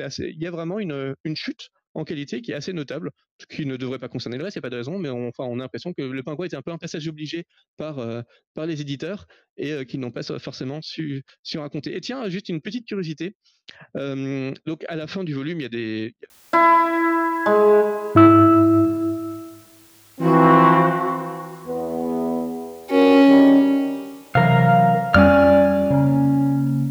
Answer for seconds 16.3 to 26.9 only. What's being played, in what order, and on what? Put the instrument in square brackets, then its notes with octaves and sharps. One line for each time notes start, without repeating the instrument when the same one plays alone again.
[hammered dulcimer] E4
G#3
[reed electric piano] G#2 E4 E6
[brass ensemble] E3 F3 C4 [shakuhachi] F#4
[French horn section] E2 B3
[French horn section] G2 F#4 A#4 [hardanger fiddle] C#4
[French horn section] D3 D#3 G3
[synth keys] C3 E3 [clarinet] F#3 [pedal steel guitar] A#4 F5
[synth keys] F2 G3 C#4 [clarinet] D5 [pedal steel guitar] G#5 F6
[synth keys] C#3 A#3 [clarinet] C#4